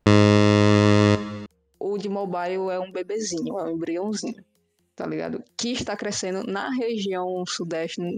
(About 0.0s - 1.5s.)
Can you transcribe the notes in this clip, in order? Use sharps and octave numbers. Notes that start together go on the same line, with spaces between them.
G#2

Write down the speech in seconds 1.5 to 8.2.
o de mobile é um bebezinho, é um embriãozinho, tá ligado? Que está crescendo na região sudeste,